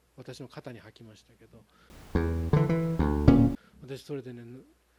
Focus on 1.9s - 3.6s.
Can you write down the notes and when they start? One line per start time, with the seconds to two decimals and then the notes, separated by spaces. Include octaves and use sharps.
2.15 E2
2.53 D3 E3
2.69 E3
2.99 D2
3.28 D1 A#2 C#4